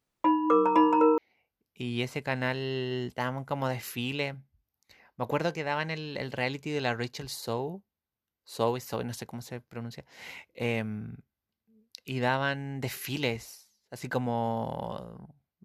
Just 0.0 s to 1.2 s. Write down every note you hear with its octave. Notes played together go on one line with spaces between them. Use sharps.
D#4 B5
A#4 D6
A#5
D#4 B5
A#5
A#4